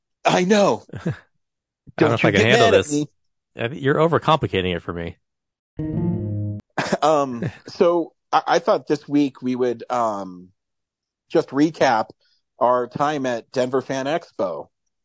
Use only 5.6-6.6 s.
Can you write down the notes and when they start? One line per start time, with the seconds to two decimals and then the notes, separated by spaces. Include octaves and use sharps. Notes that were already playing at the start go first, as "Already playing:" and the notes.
5.79 D#3
5.93 A2 F3
6.13 G#2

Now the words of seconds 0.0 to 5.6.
I know. I don't know if I can handle this. me. I think You're overcomplicating it for me.